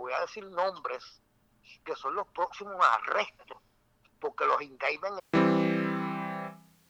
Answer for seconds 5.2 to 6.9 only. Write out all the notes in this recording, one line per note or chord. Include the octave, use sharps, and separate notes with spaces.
E3 G3 C4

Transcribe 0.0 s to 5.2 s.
voy a decir nombres que son los próximos arrestos, porque los indictments